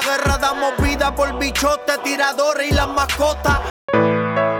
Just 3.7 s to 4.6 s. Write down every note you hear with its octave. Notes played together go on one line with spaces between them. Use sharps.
C#5
A2 E3 B4 D5
C#5 E5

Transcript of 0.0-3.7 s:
Por bichotes, tiradores y las mascotas.